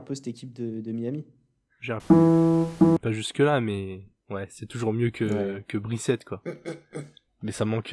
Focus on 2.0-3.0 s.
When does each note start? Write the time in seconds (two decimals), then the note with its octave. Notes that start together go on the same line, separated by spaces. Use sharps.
2.10 E3
2.81 E3